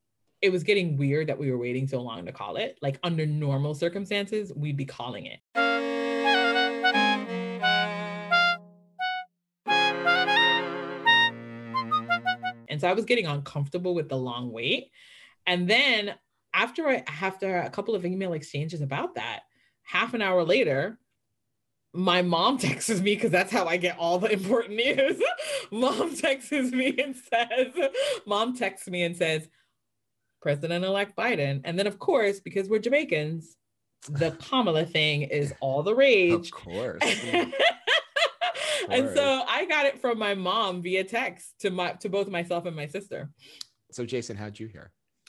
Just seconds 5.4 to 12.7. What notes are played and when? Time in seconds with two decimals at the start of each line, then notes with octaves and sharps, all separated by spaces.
5.55 A#3 C#4 F5
6.24 G#5
6.34 F#5
6.44 F5
6.54 F#5
6.83 F#5
6.93 G#3 C4 G#5
7.27 F#3 A#3
7.61 F3 G#3 F#5
8.30 F5
8.99 F#5
9.67 C#3 F3 G#5
10.05 F5
10.15 F#5
10.26 G#5
10.36 A#5
11.05 A#2 A#5
11.74 C6
11.91 D#6
12.09 F5
12.25 F#5
12.43 F#5